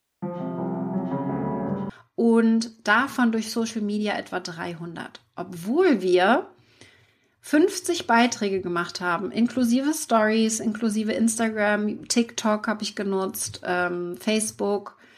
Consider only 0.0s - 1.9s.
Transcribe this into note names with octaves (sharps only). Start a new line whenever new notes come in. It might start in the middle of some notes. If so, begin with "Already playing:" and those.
F3
C3
C2
C3
F#3
C#3
D2
C#3
G2